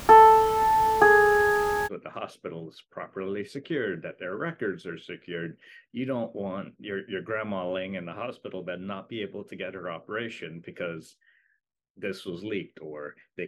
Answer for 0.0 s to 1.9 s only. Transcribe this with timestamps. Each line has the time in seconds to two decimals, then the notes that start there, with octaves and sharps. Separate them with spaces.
0.09 A4
1.01 G#4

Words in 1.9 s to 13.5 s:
with the hospital is properly secured, that their records are secured. You don't want your, your grandma laying in the hospital bed not be able to get her operation because this was leaked or they